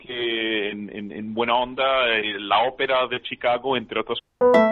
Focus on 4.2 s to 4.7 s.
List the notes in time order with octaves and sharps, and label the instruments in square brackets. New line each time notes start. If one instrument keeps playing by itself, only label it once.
[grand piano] B3
[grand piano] A3 [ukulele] E5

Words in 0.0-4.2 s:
que en, en- en buena onda eh, la ópera de Chicago entre otras